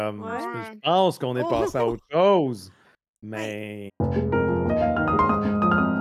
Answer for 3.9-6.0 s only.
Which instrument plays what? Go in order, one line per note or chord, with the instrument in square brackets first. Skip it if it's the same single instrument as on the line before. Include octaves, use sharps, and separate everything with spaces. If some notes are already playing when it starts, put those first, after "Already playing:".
[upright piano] F1
G#3
F2 A#4
F3
D#2 D#5
D#2 F5
D#3 F6
D#6
G#3
C6
G#2 D#6
G#2
F3 D#6
F6
C4 D#6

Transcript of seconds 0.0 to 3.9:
Ouais. je- Je pense qu'on est passé à autre chose. Ben, Mais.